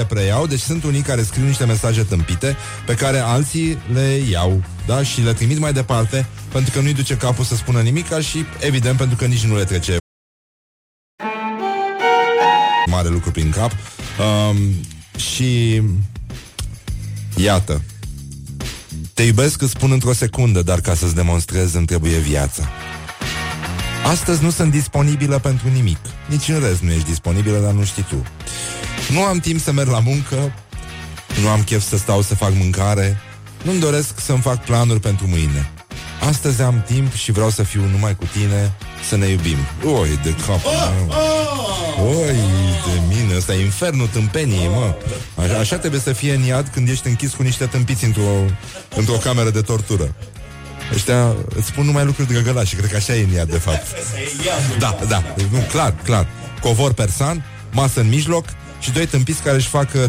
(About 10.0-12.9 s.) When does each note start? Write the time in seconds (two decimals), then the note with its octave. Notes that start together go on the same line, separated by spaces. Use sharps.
11.20 A3
11.59 G4
11.99 A#4 F#5
12.37 G#5 A#5